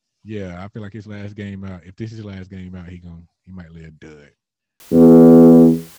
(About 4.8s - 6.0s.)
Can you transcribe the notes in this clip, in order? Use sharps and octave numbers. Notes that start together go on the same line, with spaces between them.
E2